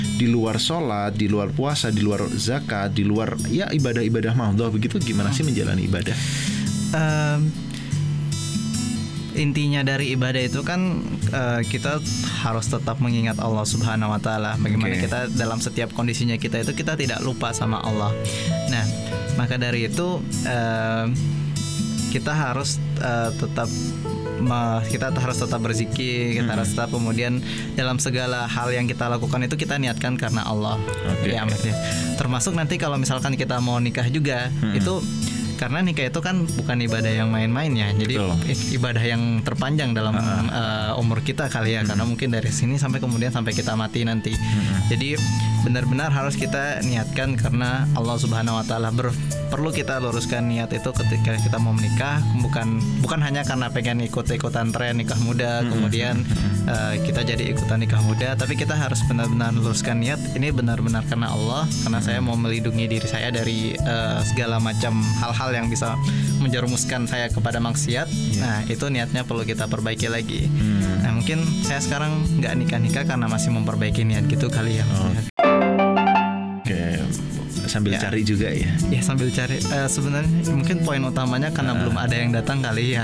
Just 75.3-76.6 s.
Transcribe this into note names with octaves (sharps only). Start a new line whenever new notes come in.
F5
G2 G3 C4 A4 D5
C5 F5
D5 G5
F5 A5
G5
F5 A5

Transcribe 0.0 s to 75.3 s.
di luar sholat, di luar puasa, di luar zakat, di luar ya ibadah-ibadah mahdoh begitu gimana sih menjalani ibadah? Um, intinya dari ibadah itu kan uh, kita harus tetap mengingat Allah Subhanahu wa taala. Bagaimana okay. kita dalam setiap kondisinya kita itu kita tidak lupa sama Allah. Nah, maka dari itu uh, kita harus uh, tetap kita harus tetap berzikir, kita hmm. harus tetap kemudian dalam segala hal yang kita lakukan itu kita niatkan karena Allah. Okay. Ya, termasuk nanti kalau misalkan kita mau nikah juga hmm. itu karena nikah itu kan bukan ibadah yang main-main ya jadi Betul. ibadah yang terpanjang dalam uh, umur kita kali ya hmm. karena mungkin dari sini sampai kemudian sampai kita mati nanti hmm. jadi benar-benar harus kita niatkan karena Allah Subhanahu Wa Taala perlu kita luruskan niat itu ketika kita mau menikah. Bukan bukan hanya karena pengen ikut-ikutan tren nikah muda hmm. kemudian uh, kita jadi ikutan nikah muda tapi kita harus benar-benar luruskan niat. Ini benar-benar karena Allah karena saya mau melindungi diri saya dari uh, segala macam hal-hal yang bisa menjerumuskan saya kepada maksiat. Yeah. nah itu niatnya perlu kita perbaiki lagi. Hmm. nah mungkin saya sekarang nggak nikah-nikah karena masih memperbaiki niat gitu kali ya oke.